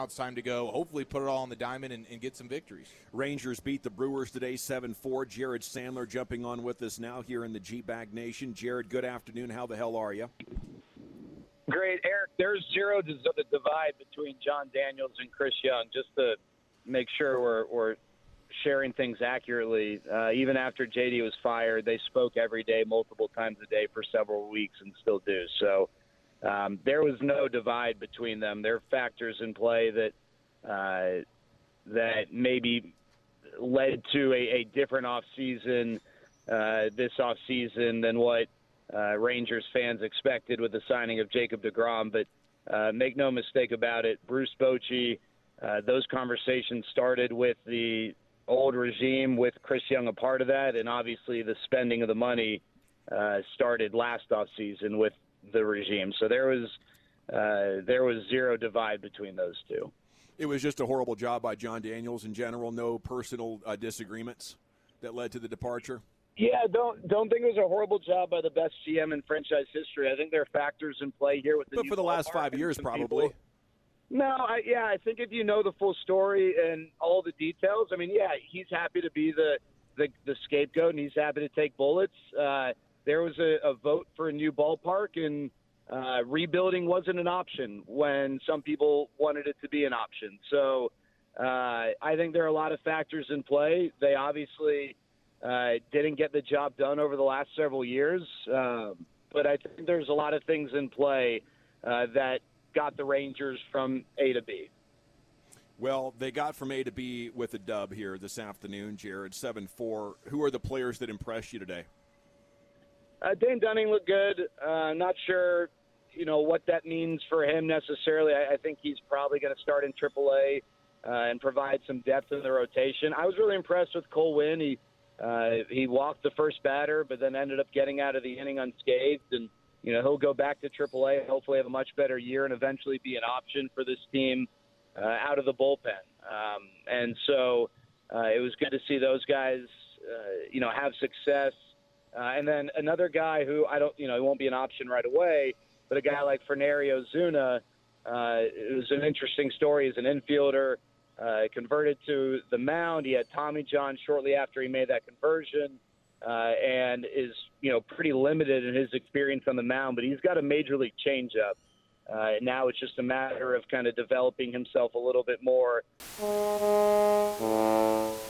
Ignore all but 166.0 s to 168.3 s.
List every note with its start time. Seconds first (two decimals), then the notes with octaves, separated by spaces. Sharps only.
166.20 G#3
166.60 G#3
167.41 A2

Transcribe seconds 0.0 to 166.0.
it's time to go. Hopefully, put it all on the diamond and, and get some victories. Rangers beat the Brewers today, seven four. Jared Sandler jumping on with us now here in the G Bag Nation. Jared, good afternoon. How the hell are you? Great, Eric. There's zero divide between Jon Daniels and Chris Young. Just to make sure we're, we're sharing things accurately. Uh, even after JD was fired, they spoke every day, multiple times a day for several weeks, and still do. So um, there was no divide between them. There are factors in play that uh, that maybe led to a, a different off season uh, this off season than what uh, Rangers fans expected with the signing of Jacob DeGrom. But uh, make no mistake about it, Bruce Bochy, uh, those conversations started with the old regime, with Chris Young a part of that, and obviously the spending of the money uh, started last off season with the regime. So there was uh, there was zero divide between those two. It was just a horrible job by Jon Daniels in general. No personal uh, disagreements that led to the departure. Yeah, don't don't think it was a horrible job by the best GM in franchise history. I think there are factors in play here with the. But for the last five years, probably. People. No, I, yeah, I think if you know the full story and all the details, I mean, yeah, he's happy to be the the, the scapegoat and he's happy to take bullets. Uh, there was a, a vote for a new ballpark and uh, rebuilding wasn't an option when some people wanted it to be an option. So uh, I think there are a lot of factors in play. They obviously uh, didn't get the job done over the last several years, um, but I think there's a lot of things in play uh, that got the Rangers from A to B. Well, they got from A to B with a dub here this afternoon, Jared, 7 4. Who are the players that impressed you today? Uh, Dane Dunning looked good. Uh, not sure, you know, what that means for him necessarily. I, I think he's probably going to start in AAA uh, and provide some depth in the rotation. I was really impressed with Cole Winn. He Uh, he walked the first batter, but then ended up getting out of the inning unscathed. And, you know, he'll go back to AAA, hopefully have a much better year, and eventually be an option for this team uh, out of the bullpen. Um, and so uh, it was good to see those guys, uh, you know, have success. Uh, and then another guy who I don't, you know, he won't be an option right away, but a guy like Fernery Ozuna, uh, it was an interesting story. He's an infielder uh, converted to the mound. He had Tommy John shortly after he made that conversion, uh, and is you know pretty limited in his experience on the mound. But he's got a major league changeup. Uh, now it's just a matter of kind of developing himself a little bit more,